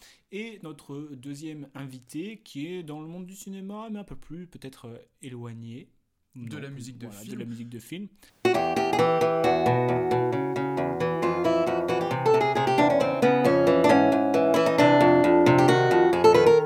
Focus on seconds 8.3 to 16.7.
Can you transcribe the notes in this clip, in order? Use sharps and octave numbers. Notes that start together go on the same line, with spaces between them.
F#4
E2 G4
E2 G4
G#4
E3 G4
E3
E2 F#4
B2
E2
B2
C#3
C#3
E2
E3
F2 F4
E3 E4
F2 F#4
E3 F#4
G4
C3
A4
C3
G#4
C3 G#4
G4
E2 D4
C#4
C#3 C4
C#3 B3
F2 C#4
E3
D4
G#2 C#4
G#2
E3
E3 E4
D#4
C3 D4
F2
F2
C3
G4
D#3 F#4
F2
F2 G#4
A4
D#3 B4
A#4